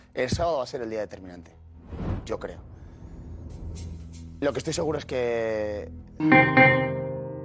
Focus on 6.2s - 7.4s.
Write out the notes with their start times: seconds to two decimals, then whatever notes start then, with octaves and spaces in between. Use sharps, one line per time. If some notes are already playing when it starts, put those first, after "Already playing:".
Already playing: D#3
6.32 C3 C4
6.57 C3 C4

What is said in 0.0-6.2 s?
El sábado va a ser el día determinante, yo creo. Lo que estoy seguro es que